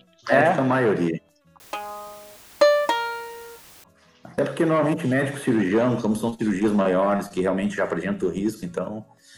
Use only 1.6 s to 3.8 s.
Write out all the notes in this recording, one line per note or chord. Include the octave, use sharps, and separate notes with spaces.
G#3
D5
A#4